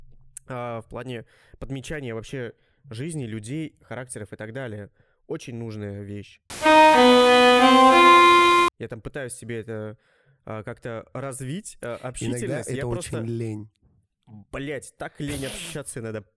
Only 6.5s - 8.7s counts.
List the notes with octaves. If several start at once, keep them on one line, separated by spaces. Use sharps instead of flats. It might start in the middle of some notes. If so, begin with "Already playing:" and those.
D#4
B3
C4
F4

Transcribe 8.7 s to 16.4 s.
Я там пытаюсь себе это а, как-то развить, Иногда общительность. это Я очень просто, лень. блядь, так лень общаться иногда.